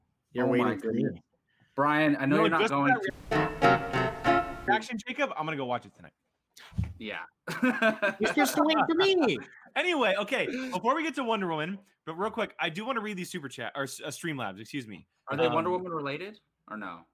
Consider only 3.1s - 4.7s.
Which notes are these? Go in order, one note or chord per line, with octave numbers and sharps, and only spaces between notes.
F2 D#3 F#3 A3
C3 F#3 A#3 C#4
C3 F#3 A3
A#2 A3 C#4 F4